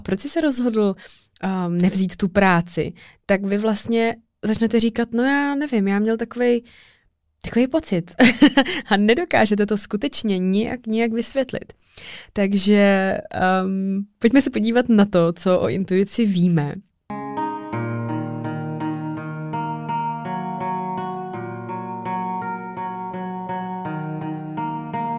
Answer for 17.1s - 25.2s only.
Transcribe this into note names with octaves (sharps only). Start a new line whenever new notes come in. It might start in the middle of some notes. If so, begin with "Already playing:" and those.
Already playing: C#3 G#3
D#4
A#2
D#3
D#3
D#3
D#3
A#3
A#3
F#3
F#3
F#4
A#2
F#3
F#3
A#4
F#3
F#3
F#3
D#3
D#3
A#3
A#3